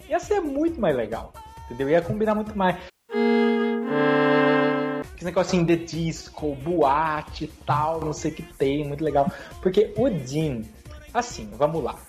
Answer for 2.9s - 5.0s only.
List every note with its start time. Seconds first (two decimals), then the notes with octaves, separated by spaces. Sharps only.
3.11 A#3 G#4
3.85 D3 C4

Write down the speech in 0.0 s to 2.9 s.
Ia ser muito mais legal. Entendeu? Ia combinar muito mais.